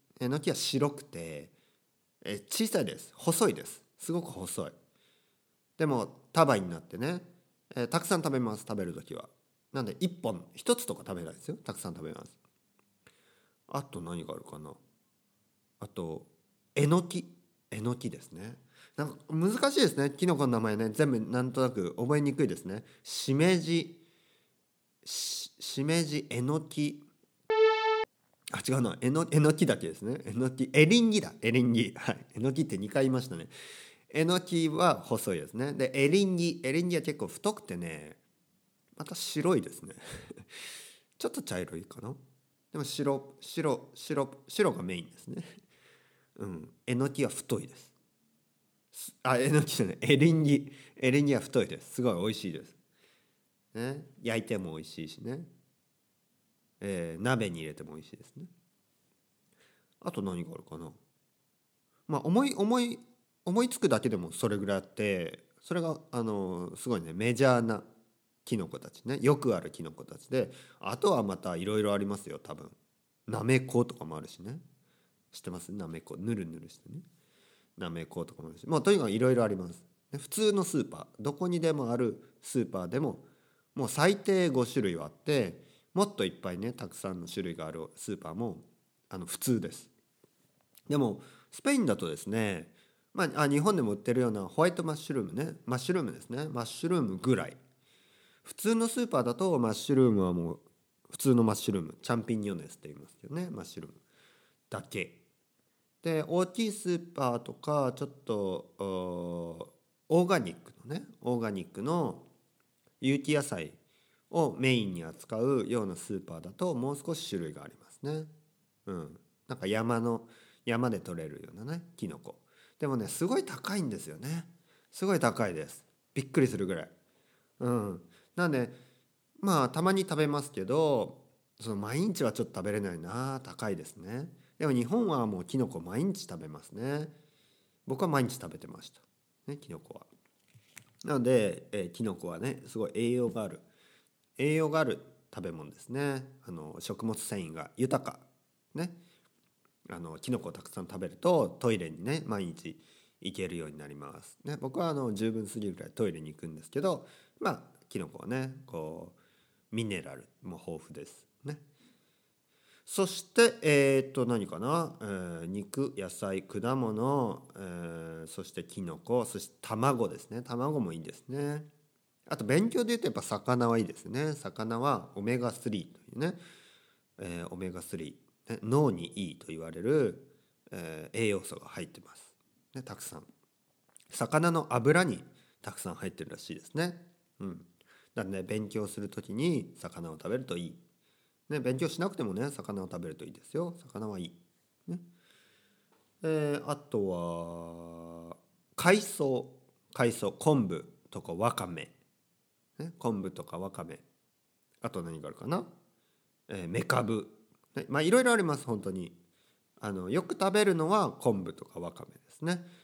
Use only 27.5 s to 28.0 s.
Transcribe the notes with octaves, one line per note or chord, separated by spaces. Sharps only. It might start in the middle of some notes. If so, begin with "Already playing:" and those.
Already playing: A4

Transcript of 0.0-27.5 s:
えのきは白くて、え、小さいです。細いです。すごく細い。でも束になってね、え、たくさん食べます食べる時は。なんで1本1つとか食べないですよ。たくさん食べます。あと何があるかな。あとえのき。えのきですね。なんか難しいですね。きのこの名前ね。全部なんとなく覚えにくいですね。しめじ。しめじえのき。